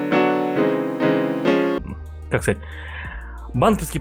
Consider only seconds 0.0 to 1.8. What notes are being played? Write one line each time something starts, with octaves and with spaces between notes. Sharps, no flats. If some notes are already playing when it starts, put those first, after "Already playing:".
Already playing: D3 F#3 B3 D4 F#4
D3 F#3 B3 D4 F#4
C#3 E3 G#3 C4 D#4
C#3 E3 G#3 C4 D#4
F3 G#3 C#4